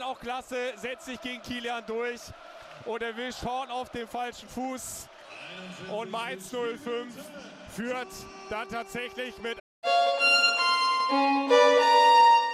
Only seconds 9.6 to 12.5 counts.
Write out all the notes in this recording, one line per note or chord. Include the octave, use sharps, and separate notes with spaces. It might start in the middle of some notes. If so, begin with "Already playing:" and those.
C#5 F5
F6
C6
C#4
B4 D5
A#5